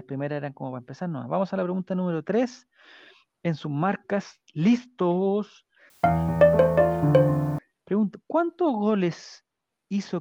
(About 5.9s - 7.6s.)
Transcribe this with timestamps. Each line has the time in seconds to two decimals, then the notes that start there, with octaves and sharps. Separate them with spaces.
6.03 E2 F5
6.28 E2
6.41 D5
6.53 A3
6.59 C5
6.77 F4 D5
7.02 D3
7.15 C5
7.27 C4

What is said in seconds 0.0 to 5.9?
primeras eran como para empezar, no. Vamos a la pregunta número 3. En sus marcas, listos.